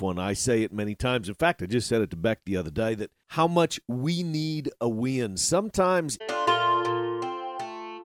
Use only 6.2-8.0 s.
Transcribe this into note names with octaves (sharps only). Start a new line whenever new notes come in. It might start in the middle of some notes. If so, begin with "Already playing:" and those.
Already playing: A3
D4 F4
A#2 F4 A4
A#2
C4
A3